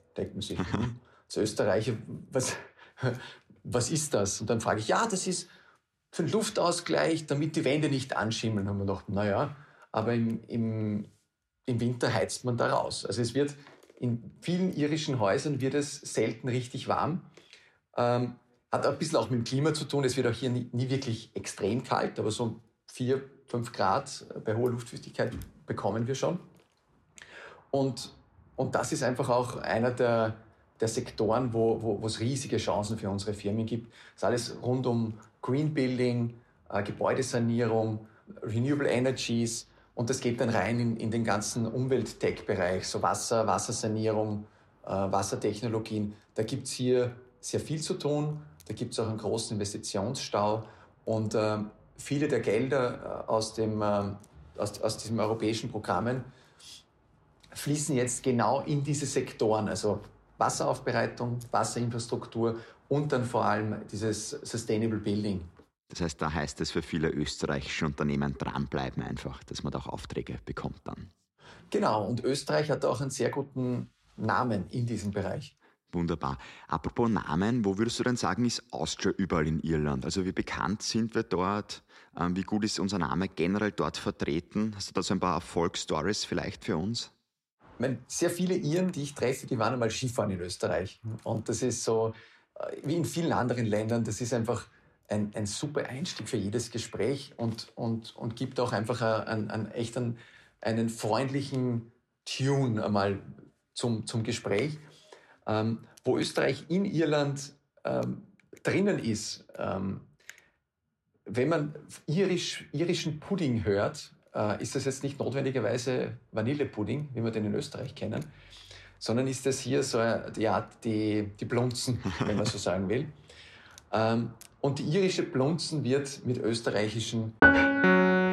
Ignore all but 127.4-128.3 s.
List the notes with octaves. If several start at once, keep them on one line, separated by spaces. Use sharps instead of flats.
C#4 F#6
F#3